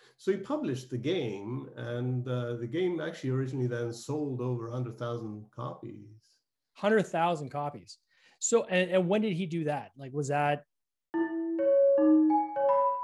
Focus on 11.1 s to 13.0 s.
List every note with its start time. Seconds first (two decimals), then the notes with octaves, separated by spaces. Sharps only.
11.14 E4
11.59 C#5
11.98 D#4
12.30 G#5
12.56 C#5
12.69 B5